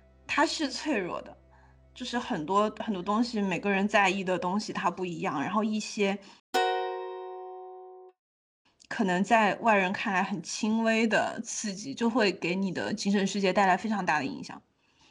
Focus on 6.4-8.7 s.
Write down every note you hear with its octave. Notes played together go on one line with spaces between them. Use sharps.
F#4 A#4 C5